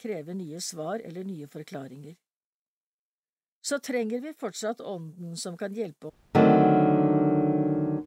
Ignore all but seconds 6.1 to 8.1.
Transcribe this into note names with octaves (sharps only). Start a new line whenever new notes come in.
D3 D#3 F#3 A3 C4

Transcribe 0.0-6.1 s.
kreve nye svar eller nye forklaringer. Så trenger vi fortsatt Ånden som kan hjelpe